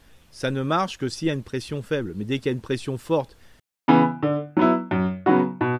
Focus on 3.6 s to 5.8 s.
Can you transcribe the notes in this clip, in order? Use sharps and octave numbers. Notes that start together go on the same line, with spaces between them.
C#3 E3 B3
D3
F#3 B3 E4
F#2
C#3 F#3 B3 F#4
B2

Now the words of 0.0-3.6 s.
ça ne marche que s'il y a une pression faible. Mais dès qu'il y a une pression forte